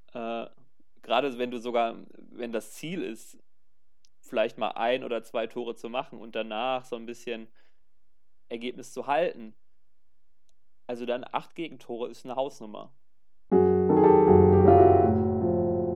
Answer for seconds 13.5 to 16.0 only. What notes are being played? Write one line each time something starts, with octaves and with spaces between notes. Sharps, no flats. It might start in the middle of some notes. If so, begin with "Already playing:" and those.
F#2 F#4 G#4
D#3 A4
G#4
G4 A4
F#1 F#4 G#4
G4
F#4
F#3 F4 G4
E4 F#4
A2
F3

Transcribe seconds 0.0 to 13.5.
Äh, Gerade wenn du sogar, wenn das Ziel ist, vielleicht mal ein oder zwei Tore zu machen und danach so ein bisschen Ergebnis zu halten. Also dann acht Gegentore ist eine Hausnummer.